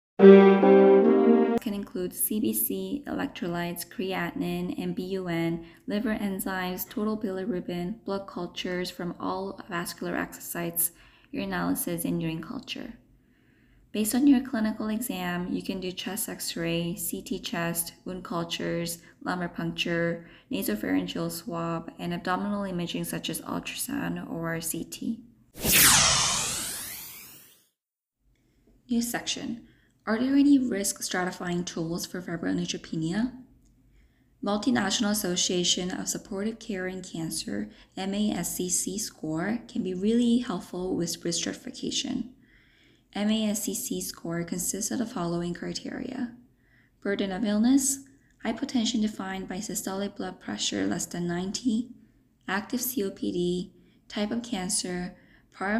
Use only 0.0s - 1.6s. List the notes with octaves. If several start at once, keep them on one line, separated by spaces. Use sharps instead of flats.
G3 F#4 A#4 F#5
G3 C4 D#4 G4 C5 G5
A3 A#3 C4 D#4 G4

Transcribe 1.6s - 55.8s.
can include CBC, electrolytes, creatinine, and BUN, liver enzymes, total bilirubin, blood cultures from all vascular access sites, urinalysis, and urine culture. Based on your clinical exam, you can do chest x ray, CT chest, wound cultures, lumbar puncture, nasopharyngeal swab, and abdominal imaging such as ultrasound or CT. New section are there any risk stratifying tools for febrile neutropenia? Multinational Association of Supportive Care in Cancer MASCC score can be really helpful with risk stratification. MASCC score consists of the following criteria burden of illness, hypotension defined by systolic blood pressure less than 90, active COPD, type of cancer, prior